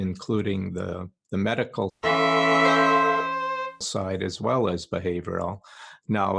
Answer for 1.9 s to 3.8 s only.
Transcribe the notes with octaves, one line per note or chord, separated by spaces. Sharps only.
E3 C#4 A4 E5 F5 C6
C5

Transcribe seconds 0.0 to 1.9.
including the, the medical